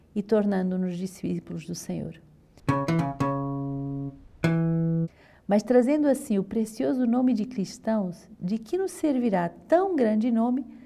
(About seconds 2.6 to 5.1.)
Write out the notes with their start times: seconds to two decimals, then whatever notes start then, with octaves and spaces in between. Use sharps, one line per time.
2.69 C#3
2.88 E3
2.99 C#3
3.20 C#3
4.44 E3